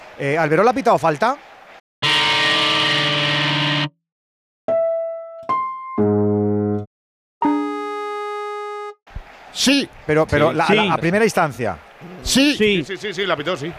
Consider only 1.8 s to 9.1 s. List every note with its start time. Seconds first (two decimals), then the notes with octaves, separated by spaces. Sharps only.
2.03 D3 D#4
4.68 E5
5.49 C6
5.98 G#2
7.42 D4 G#4 A#5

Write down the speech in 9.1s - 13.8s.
Sí, Pero, pero Sí. la- Sí. la- a primera instancia. Sí. Sí, Sí, sí, sí, la pitó, sí.